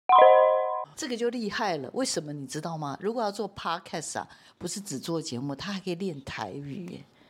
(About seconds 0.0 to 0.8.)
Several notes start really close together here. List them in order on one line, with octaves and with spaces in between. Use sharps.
F#5 C6 B5 D#5 C5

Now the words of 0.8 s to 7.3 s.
这个就厉害了，为什么你知道吗？如果要做 Podcast 啊，不是只做节目，他还可以练台语耶。